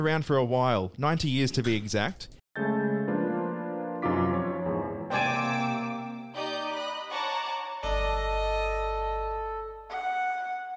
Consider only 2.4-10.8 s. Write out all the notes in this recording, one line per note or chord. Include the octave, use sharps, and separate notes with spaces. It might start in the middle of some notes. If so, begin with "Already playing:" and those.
C#3 G#3 A3 A4 G6 A6
F3 A#3 D4 F4 B4
F#2 C3 D#4 F4 D6 B6
F3 C#5
E2 G#2
C3 A#3 C5 D5 G5 G#5 D6 E6
D#4 G4 D5 D#5 G6
D#5 B5 F#6
C#5 F#5 A5 A#5 C#6 D6
G1 D4 A4 D#5
F#5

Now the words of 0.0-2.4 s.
around for a while, 90 years to be exact.